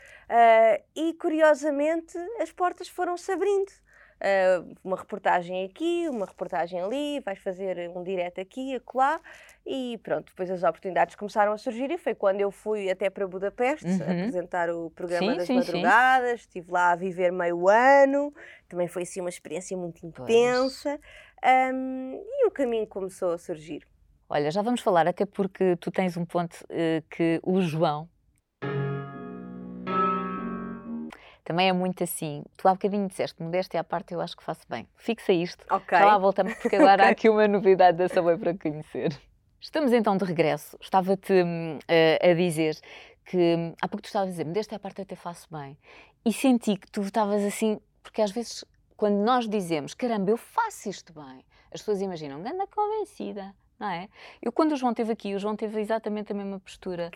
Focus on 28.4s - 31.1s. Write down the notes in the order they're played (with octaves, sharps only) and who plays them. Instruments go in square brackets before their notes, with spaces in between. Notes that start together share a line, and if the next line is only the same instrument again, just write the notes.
[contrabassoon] F#2 [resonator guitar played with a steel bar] C#3 G#4
[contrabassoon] B1
[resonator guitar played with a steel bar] F#3 G3
[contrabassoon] F#1
D#2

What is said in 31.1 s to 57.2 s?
também é muito assim. Tu há bocadinho disseste, modéstia à parte, eu acho que faço bem. Fixa isto. Ok. Já lá voltamos, porque agora okay. há aqui uma novidade da Subway para conhecer. Estamos então de regresso. Estava-te uh, a dizer que há pouco tu estavas a dizer, modéstia à parte, eu até faço bem. E senti que tu estavas assim, porque às vezes quando nós dizemos, caramba, eu faço isto bem, as pessoas imaginam, anda convencida não é? Eu, quando o João esteve aqui, o João teve exatamente a mesma postura.